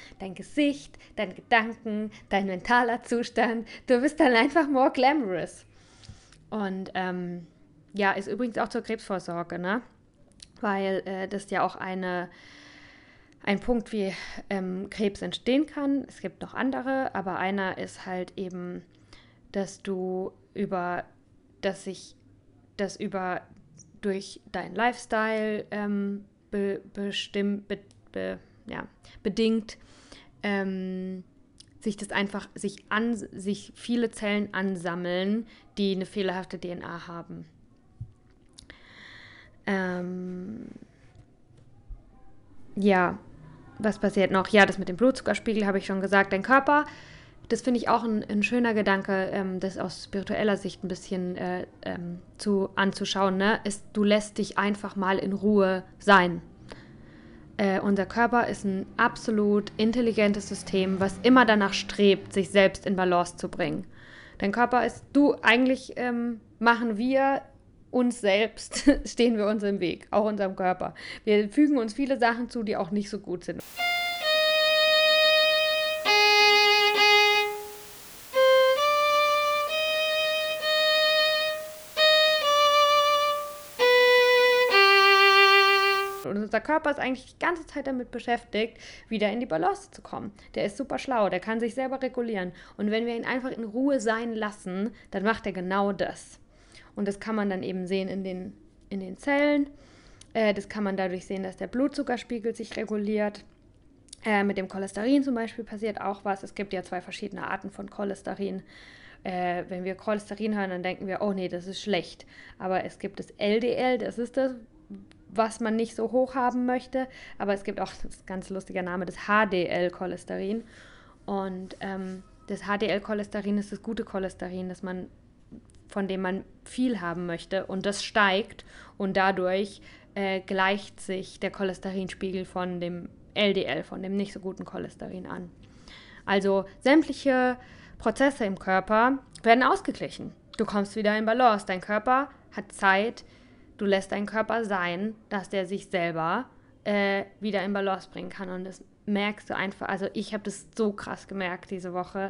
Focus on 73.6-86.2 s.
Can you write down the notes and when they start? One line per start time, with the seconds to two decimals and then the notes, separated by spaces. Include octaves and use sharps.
73.78 F5
74.23 D#5
76.05 G#4
76.96 G#4
78.33 C5
78.78 D5
79.69 D#5
80.61 D#5
81.97 D#5
82.43 D5
83.80 B4
84.71 G4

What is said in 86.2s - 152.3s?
Und unser Körper ist eigentlich die ganze Zeit damit beschäftigt, wieder in die Balance zu kommen. Der ist super schlau, der kann sich selber regulieren. Und wenn wir ihn einfach in Ruhe sein lassen, dann macht er genau das. Und das kann man dann eben sehen in den, in den Zellen. Äh, das kann man dadurch sehen, dass der Blutzuckerspiegel sich reguliert. Äh, mit dem Cholesterin zum Beispiel passiert auch was. Es gibt ja zwei verschiedene Arten von Cholesterin äh, wenn wir Cholesterin hören, dann denken wir, oh nee, das ist schlecht. Aber es gibt das LDL, das ist das, was man nicht so hoch haben möchte. Aber es gibt auch, das ist ein ganz lustiger Name, das HDL-Cholesterin. Und ähm, das HDL-Cholesterin ist das gute Cholesterin, das man, von dem man viel haben möchte. Und das steigt und dadurch äh, gleicht sich der Cholesterinspiegel von dem LDL, von dem nicht so guten Cholesterin an. Also sämtliche Prozesse im Körper werden ausgeglichen. Du kommst wieder in Balance. Dein Körper hat Zeit, du lässt deinen Körper sein, dass der sich selber äh, wieder in Balance bringen kann. Und das merkst du einfach, also ich habe das so krass gemerkt diese Woche.